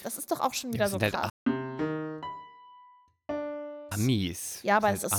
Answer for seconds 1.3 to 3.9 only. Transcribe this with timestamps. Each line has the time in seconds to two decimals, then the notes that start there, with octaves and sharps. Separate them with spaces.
1.46 C3
1.79 D#3
2.23 B5
3.29 D4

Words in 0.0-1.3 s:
Das ist doch auch schon wieder ja, so halt krass.